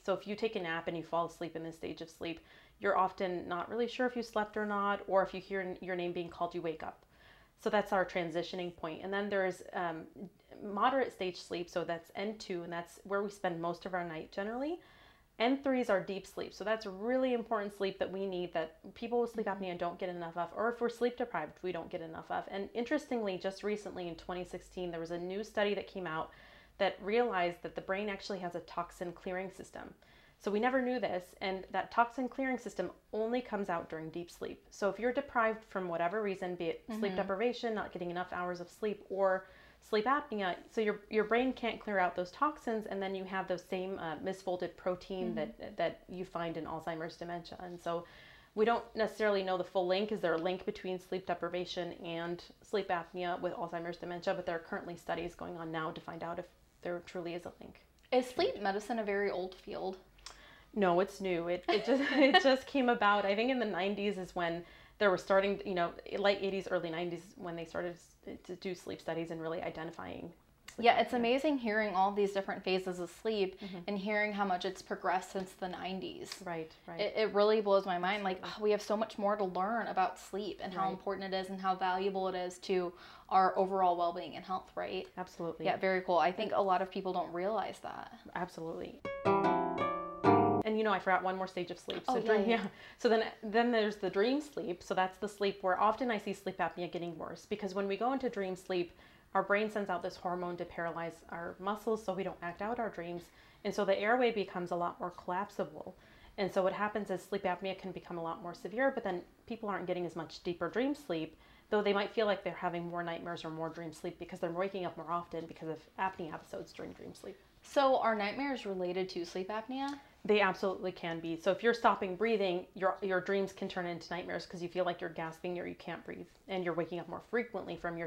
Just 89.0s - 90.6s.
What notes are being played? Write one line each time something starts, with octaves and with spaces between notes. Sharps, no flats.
C#5
E3 G3 E5
F3 C4 E4 F#4
C#5 D5
G#2 D3 G3 A#3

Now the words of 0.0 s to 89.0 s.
So if you take a nap and you fall asleep in this stage of sleep, you're often not really sure if you slept or not, or if you hear your name being called, you wake up. So that's our transitioning point. And then there's um, moderate stage sleep, so that's N2, and that's where we spend most of our night generally. N3 is our deep sleep, so that's really important sleep that we need that people with sleep apnea don't get enough of, or if we're sleep deprived, we don't get enough of. And interestingly, just recently in 2016, there was a new study that came out that realized that the brain actually has a toxin clearing system. So we never knew this, and that toxin clearing system only comes out during deep sleep. So if you're deprived from whatever reason, be it mm-hmm. sleep deprivation, not getting enough hours of sleep, or sleep apnea, so your your brain can't clear out those toxins, and then you have those same uh, misfolded protein mm-hmm. that that you find in Alzheimer's dementia. And so we don't necessarily know the full link. Is there a link between sleep deprivation and sleep apnea with Alzheimer's dementia? But there are currently studies going on now to find out if there truly is a link. Is sleep medicine a very old field? No, it's new. It it just it just came about. I think in the 90s is when there were starting, you know, late 80s, early 90s when they started to do sleep studies and really identifying yeah, it's amazing hearing all these different phases of sleep mm-hmm. and hearing how much it's progressed since the 90s. Right, right. It, it really blows my mind. Like, oh, we have so much more to learn about sleep and right. how important it is and how valuable it is to our overall well being and health, right? Absolutely. Yeah, very cool. I think a lot of people don't realize that. Absolutely.